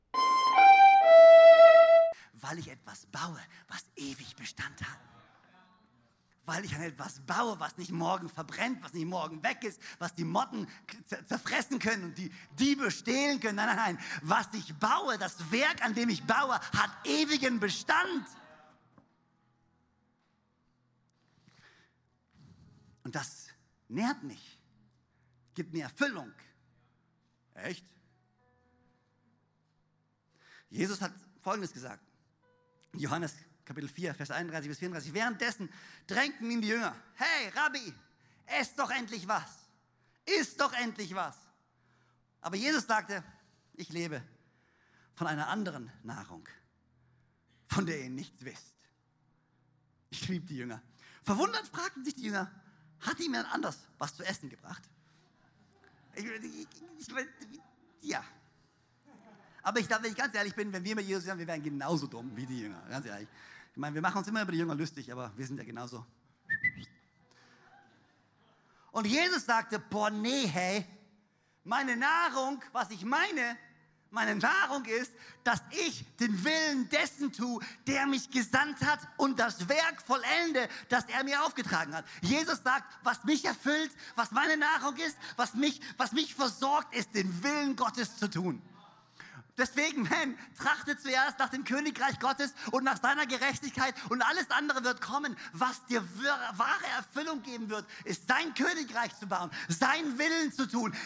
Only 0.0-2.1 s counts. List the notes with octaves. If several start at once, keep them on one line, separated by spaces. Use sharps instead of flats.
C6
G5
E5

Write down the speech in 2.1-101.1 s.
Weil ich etwas baue, was ewig Bestand hat. Weil ich an etwas baue, was nicht morgen verbrennt, was nicht morgen weg ist, was die Motten zerfressen können und die Diebe stehlen können. Nein, nein, nein. Was ich baue, das Werk, an dem ich baue, hat ewigen Bestand. Und das nährt mich, gibt mir Erfüllung. Echt? Jesus hat Folgendes gesagt. Johannes Kapitel 4, Vers 31 bis 34. Währenddessen drängten ihn die Jünger. Hey, Rabbi, ess doch endlich was. Iss doch endlich was. Aber Jesus sagte, ich lebe von einer anderen Nahrung, von der ihr nichts wisst. Ich liebe die Jünger. Verwundert fragten sich die Jünger, hat ihm jemand anders was zu essen gebracht? Ich, ich, ich, ja. Aber ich glaube, wenn ich ganz ehrlich bin, wenn wir mit Jesus sind, wir wären genauso dumm wie die Jünger. Ganz ehrlich. Ich meine, wir machen uns immer über die Jünger lustig, aber wir sind ja genauso. Und Jesus sagte, boah, nee, hey, meine Nahrung, was ich meine, meine Nahrung ist, dass ich den Willen dessen tue, der mich gesandt hat und das Werk vollende, das er mir aufgetragen hat. Jesus sagt, was mich erfüllt, was meine Nahrung ist, was mich, was mich versorgt, ist den Willen Gottes zu tun. Deswegen, man, trachte zuerst nach dem Königreich Gottes und nach seiner Gerechtigkeit und alles andere wird kommen. Was dir wahre Erfüllung geben wird, ist sein Königreich zu bauen, seinen Willen zu tun.